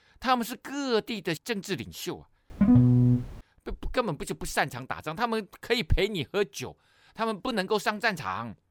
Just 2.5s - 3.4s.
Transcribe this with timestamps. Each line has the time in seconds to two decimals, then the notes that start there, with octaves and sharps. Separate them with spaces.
2.61 G#3
2.68 B3
2.75 B2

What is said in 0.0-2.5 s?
他们是各地的政治领袖啊，